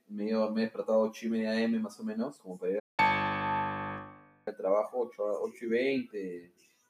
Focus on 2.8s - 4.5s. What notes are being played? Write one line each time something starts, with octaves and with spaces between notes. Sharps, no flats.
G1 A5 C#7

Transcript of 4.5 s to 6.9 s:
al trabajo, 8, 8 y 20,